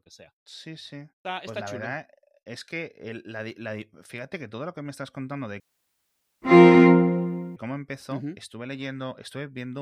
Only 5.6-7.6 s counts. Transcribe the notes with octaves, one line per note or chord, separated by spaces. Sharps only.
F3 C4 F4 A#4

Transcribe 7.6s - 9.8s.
cómo empezó, estuve leyendo, estuve viendo